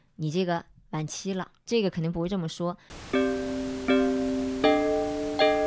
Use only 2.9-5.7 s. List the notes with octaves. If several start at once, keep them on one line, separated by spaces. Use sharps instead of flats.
C4 G4 D5
C4 G4 D5
D4 A4 D#5 G5
D4 A4 D#5 G5